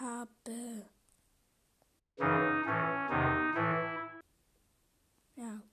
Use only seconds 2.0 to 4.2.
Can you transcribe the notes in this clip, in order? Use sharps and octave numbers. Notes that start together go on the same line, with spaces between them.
F#2 C#3 E3 D#4
A2 E3 C#4
E2 C3 D#3 D#4
A2 E3 E4